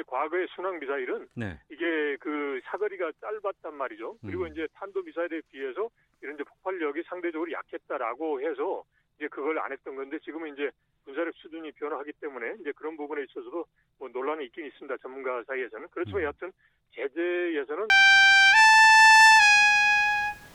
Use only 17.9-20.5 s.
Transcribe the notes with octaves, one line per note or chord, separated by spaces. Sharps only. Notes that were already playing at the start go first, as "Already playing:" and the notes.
Already playing: G5
A5
G#5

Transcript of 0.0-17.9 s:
과거의 순항 미사일은 네. 이게 그 사거리가 짧았단 말이죠. 그리고 음. 이제 탄도 미사일에 비해서 이런 이제 폭발력이 상대적으로 약했다라고 해서 이제 그걸 안 했던 건데 지금은 이제 군사력 수준이 변화하기 때문에 이제 그런 부분에 있어서도 뭐 논란이 있긴 있습니다. 전문가 사이에서는. 그렇지만 음. 여하튼 제재에서는